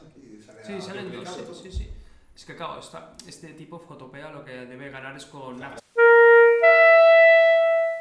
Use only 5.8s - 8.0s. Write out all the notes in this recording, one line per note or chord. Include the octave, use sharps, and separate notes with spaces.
A#4
E5